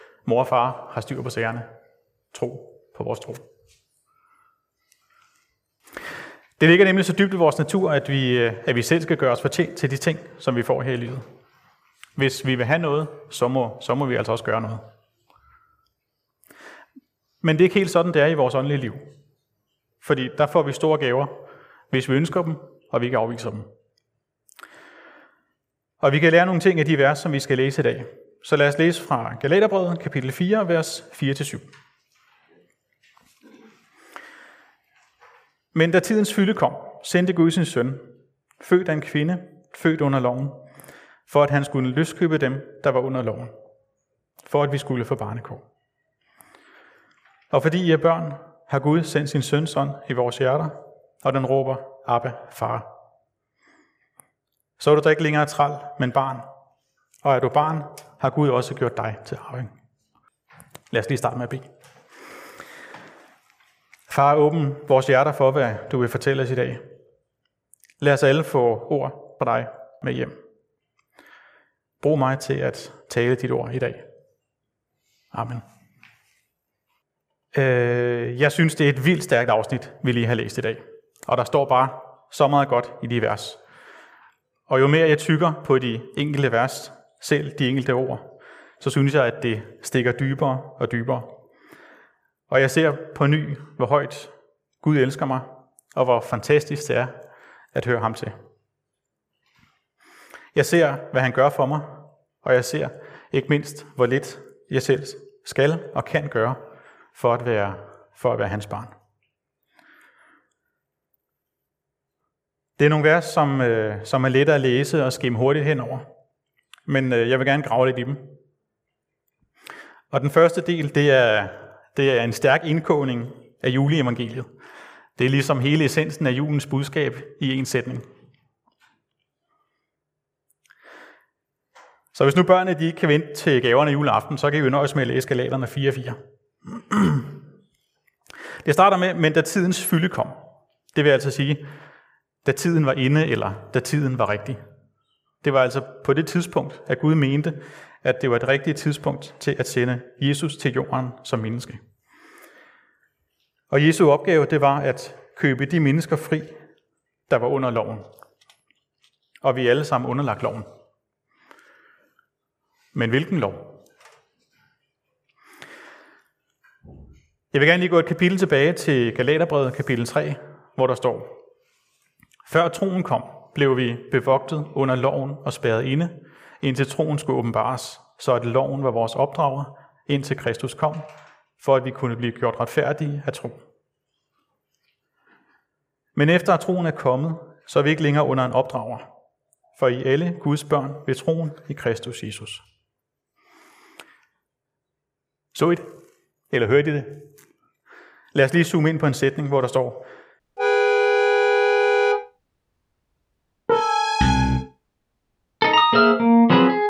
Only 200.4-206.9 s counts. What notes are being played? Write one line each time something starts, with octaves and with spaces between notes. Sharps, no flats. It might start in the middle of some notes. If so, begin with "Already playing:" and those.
G#4 B4 G5 G#5
A4 A#4 G#5
C2 B2
D#4 A4
A#5 D#6
A#3 G#4 C5 E5 F6
A#3
F3 F#3 C4 G#4 B4
G#4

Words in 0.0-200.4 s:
mor og far har styr på sagerne. Tro på vores tro. Det ligger nemlig så dybt i vores natur, at vi, at vi selv skal gøre os fortjent til de ting, som vi får her i livet. Hvis vi vil have noget, så må, så må vi altså også gøre noget. Men det er ikke helt sådan, det er i vores åndelige liv. Fordi der får vi store gaver, hvis vi ønsker dem, og vi ikke afviser dem. Og vi kan lære nogle ting af de vers, som vi skal læse i dag. Så lad os læse fra Galaterbrevet, kapitel 4, vers 4-7. Men da tidens fylde kom, sendte Gud sin søn, født af en kvinde, født under loven, for at han skulle løskøbe dem, der var under loven, for at vi skulle få barnekår. Og fordi I er børn, har Gud sendt sin søns ånd i vores hjerter, og den råber, Abba, far. Så er du da ikke længere træl, men barn. Og er du barn, har Gud også gjort dig til arving. Lad os lige starte med at bede. Far, åbn vores hjerter for, hvad du vil fortælle os i dag. Lad os alle få ord fra dig med hjem. Brug mig til at tale dit ord i dag. Amen. Øh, jeg synes, det er et vildt stærkt afsnit, vi lige har læst i dag. Og der står bare så meget godt i de vers. Og jo mere jeg tykker på de enkelte vers, selv de enkelte ord, så synes jeg, at det stikker dybere og dybere. Og jeg ser på ny, hvor højt Gud elsker mig, og hvor fantastisk det er at høre ham til. Jeg ser, hvad han gør for mig, og jeg ser ikke mindst, hvor lidt jeg selv skal og kan gøre for at være, for at være hans barn. Det er nogle vers, som, øh, som er lette at læse og skimme hurtigt henover. Men øh, jeg vil gerne grave lidt i dem. Og den første del, det er, det er en stærk indkåning af juleevangeliet. Det er ligesom hele essensen af julens budskab i en sætning. Så hvis nu børnene de ikke kan vente til gaverne juleaften, så kan vi nøjes med at læse Galaterne 4.4. Det starter med, men da tidens fylde kom. Det vil altså sige, da tiden var inde, eller da tiden var rigtig. Det var altså på det tidspunkt, at Gud mente, at det var det rigtige tidspunkt til at sende Jesus til jorden som menneske. Og Jesu opgave, det var at købe de mennesker fri, der var under loven. Og vi er alle sammen underlagt loven. Men hvilken lov? Jeg vil gerne lige gå et kapitel tilbage til Galaterbrevet, kapitel 3, hvor der står, Før troen kom, blev vi bevogtet under loven og spærret inde, indtil troen skulle åbenbares, så at loven var vores opdrager, indtil Kristus kom, for at vi kunne blive gjort retfærdige af tro. Men efter at troen er kommet, så er vi ikke længere under en opdrager, for I alle Guds børn ved troen i Kristus Jesus. Så I det? Eller hørte I det? Lad os lige zoome ind på en sætning, hvor der står,